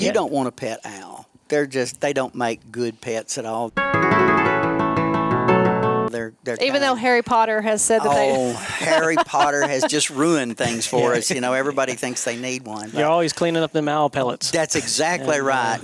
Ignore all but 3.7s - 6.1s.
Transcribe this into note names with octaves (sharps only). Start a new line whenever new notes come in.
C#4 C#5
E3 G#4
F#4
A3 E4
F#4
E3 G#4
A4
C#4 B4
E3
A3
E3
A3
B2
F#3 A4
B2
A3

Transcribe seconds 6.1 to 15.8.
They're they're Even kinda- though Harry Potter has said that Oh, they. Harry Potter has just ruined things for us. You know, everybody thinks they need one. but- You're always cleaning up them owl pellets. That's exactly And, uh, right.